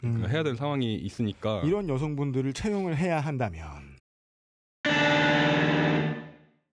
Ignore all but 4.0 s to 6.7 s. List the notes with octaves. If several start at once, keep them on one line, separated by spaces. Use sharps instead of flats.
D#2 D4